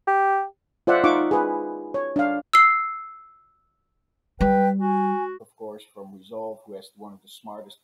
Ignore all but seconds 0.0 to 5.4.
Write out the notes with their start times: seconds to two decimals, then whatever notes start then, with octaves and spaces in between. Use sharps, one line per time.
0.08 G4
0.87 F4 C5 D5 E5 F#5
1.04 D#4 F4 F#5 C#6 D6
1.31 G#4 B4
1.94 C#5
2.16 D4 F5
2.53 E6 C7
4.41 G3 B4 G5
4.80 F#4 G#5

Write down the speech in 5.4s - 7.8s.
of course, from Resolve, who has one of the smartest